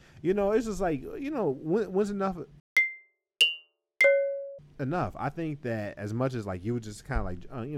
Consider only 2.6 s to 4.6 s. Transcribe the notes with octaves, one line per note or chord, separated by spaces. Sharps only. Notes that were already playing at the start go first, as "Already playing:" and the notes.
C7
F7 F#7
C#5 C7